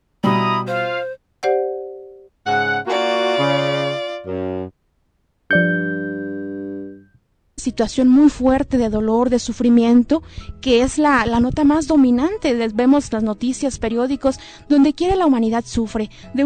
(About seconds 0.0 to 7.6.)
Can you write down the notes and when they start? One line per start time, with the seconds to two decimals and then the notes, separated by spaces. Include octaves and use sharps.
0.24 B2 G3 E4 A#5 B5 D#6
0.67 F4 C5 F5
1.43 G4 C5 D5 F#5
2.46 G#2 C#3 F#5
2.87 A#3 F4 F#4 D5
3.38 C#3
4.26 F#2
5.51 G2 F3 D5 G6 C#7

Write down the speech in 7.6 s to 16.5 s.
situación muy fuerte de dolor, de sufrimiento, que es la, la nota más dominante. Vemos las noticias, periódicos, donde quiera la humanidad sufre de